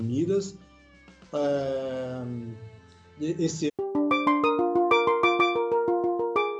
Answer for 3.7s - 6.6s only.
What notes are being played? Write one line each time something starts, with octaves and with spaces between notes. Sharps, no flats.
G4
D4
C5 D6
D4 C6
A#4 D#6
F4
F4
A#4 D6
A#4 C6
F4 D6
F4 D6
A#4
A#4
F4
F4
A#4
G#4 D6